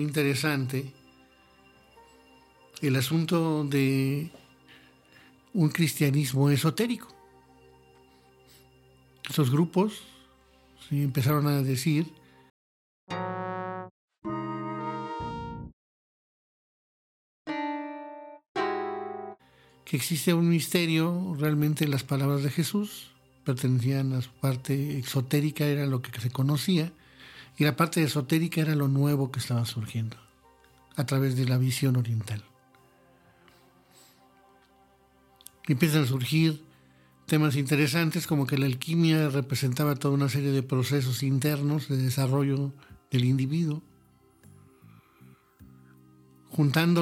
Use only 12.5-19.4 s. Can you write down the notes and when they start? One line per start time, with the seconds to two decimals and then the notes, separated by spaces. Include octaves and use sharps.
13.10 A2 F3 F#3 A#5
14.25 C3 G#3 D#4 E4 G#4 A#5 C6
14.80 A#4
15.20 D1 A#1 D#2
17.47 D4 D#4
18.56 G#2 G#3 C4 E4 F#4 G4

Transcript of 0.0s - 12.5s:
interesante, el asunto de un cristianismo esotérico. Esos grupos empezaron a decir